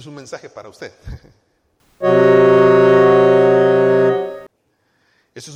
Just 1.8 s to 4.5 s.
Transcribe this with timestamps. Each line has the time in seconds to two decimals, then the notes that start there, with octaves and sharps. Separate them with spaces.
2.03 C3 F#3 F#4 C#5 D#5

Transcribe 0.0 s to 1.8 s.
es un mensaje para usted.